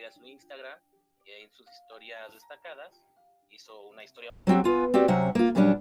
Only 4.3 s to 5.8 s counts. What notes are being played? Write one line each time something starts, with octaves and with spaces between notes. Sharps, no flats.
F#3 G3 C4 F#4 G4
B3 F4 G#5
C4 F#4 G4 D5
C3 F#3 C#4 E5 F#5
A#3 F4
A#2 F#3 G3 C#4 D4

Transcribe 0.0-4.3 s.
ir a su Instagram y en sus historias destacadas hizo una historia